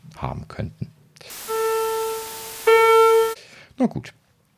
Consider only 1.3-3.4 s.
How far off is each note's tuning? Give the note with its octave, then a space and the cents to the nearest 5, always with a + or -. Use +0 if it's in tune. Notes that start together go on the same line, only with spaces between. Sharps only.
A4 +20
A4 +40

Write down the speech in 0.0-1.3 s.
haben könnten.